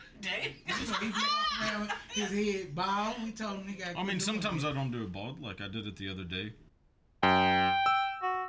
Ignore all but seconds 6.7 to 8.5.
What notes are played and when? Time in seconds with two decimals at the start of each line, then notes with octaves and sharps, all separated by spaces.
7.23 F#2 G5
7.86 E6
8.22 F#4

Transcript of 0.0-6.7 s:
Damn. So he get off now with his head bald. We told him he got. I mean, sometimes I don't do it bald, like I did it the other day.